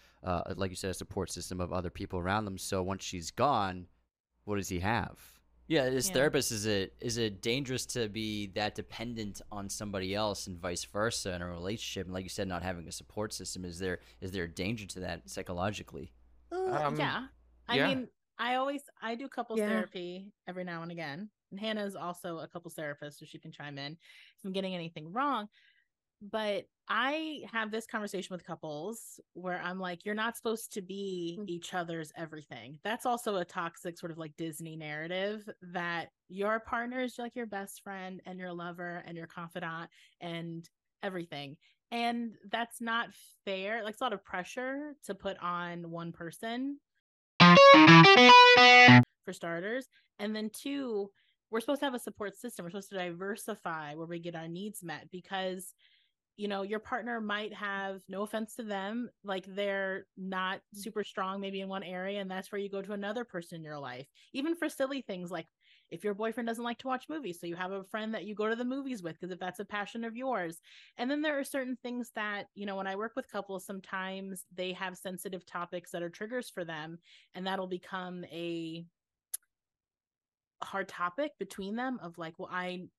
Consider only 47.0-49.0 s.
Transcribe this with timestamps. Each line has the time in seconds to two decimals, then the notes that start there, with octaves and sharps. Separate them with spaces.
47.41 F3
47.57 C#5
47.73 D#3
47.88 E3
48.04 G4
48.17 B3
48.29 B4
48.57 B3
48.88 B2